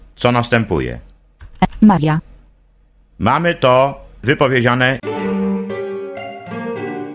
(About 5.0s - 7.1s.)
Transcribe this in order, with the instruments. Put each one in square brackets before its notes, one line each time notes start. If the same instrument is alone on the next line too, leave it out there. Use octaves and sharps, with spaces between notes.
[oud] D4 F#4 A4
G3 A4 A#4
C#4 G4
F5
F3 A#3
D3 F#4 G4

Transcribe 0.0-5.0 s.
co następuje. Maria. Mamy to wypowiedziane